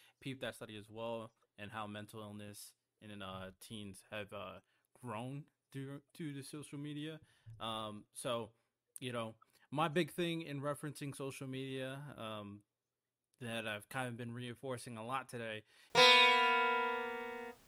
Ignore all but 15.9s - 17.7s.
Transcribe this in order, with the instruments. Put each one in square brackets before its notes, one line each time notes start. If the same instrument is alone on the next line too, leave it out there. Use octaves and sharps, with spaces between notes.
[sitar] A#3 B3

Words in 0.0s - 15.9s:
peep that study as well and how mental illness in uh, teens have uh, grown due to the social media. Um, so you know my big thing in referencing social media um, that I've kind of been reinforcing a lot today